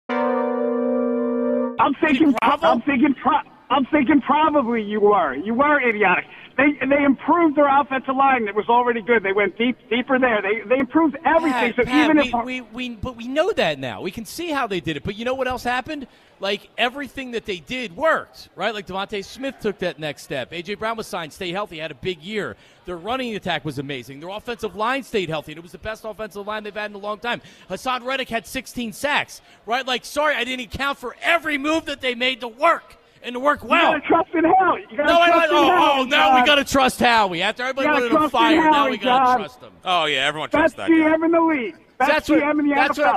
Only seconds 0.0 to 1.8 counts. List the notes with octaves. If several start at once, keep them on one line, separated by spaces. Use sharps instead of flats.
B3 A#4 C5 D5